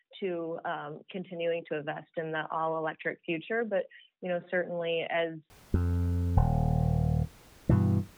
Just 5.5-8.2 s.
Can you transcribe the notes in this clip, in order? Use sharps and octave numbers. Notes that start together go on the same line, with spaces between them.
F2
D#1
G2 B2 E3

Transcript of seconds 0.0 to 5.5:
to um, continuing to invest in the all-electric future. But you know, certainly as